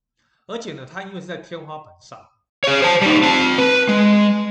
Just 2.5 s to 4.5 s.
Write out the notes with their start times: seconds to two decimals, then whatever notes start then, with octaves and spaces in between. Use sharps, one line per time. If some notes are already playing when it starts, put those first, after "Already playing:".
2.64 G#4 C#5
2.82 C5 A5
3.02 G3 D#4
3.23 C4 A5
3.58 B4
3.89 G#3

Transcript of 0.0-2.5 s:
而且呢，它因为是在天花板上，